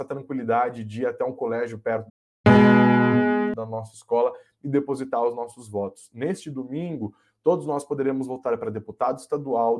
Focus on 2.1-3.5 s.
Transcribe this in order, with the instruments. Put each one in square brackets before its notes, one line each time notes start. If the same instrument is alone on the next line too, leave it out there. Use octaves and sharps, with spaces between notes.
[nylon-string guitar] B2 [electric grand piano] G#3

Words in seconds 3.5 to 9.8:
da nossa escola e depositar os nossos votos. Neste domingo, todos nós poderemos votar para deputado estadual,